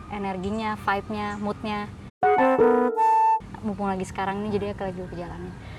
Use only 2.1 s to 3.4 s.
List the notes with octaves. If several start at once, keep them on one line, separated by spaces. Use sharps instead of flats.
G#4 F#5
C4 A5 B5
B3 A4 A#4
A5